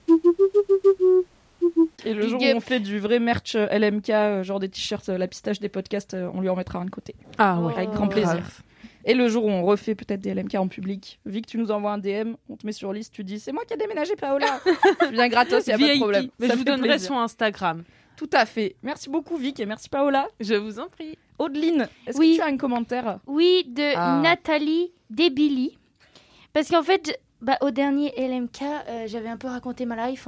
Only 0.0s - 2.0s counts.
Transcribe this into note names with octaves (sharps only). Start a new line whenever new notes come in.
E4
F4
G4
G#4
G4
G4
F#4
F4
E4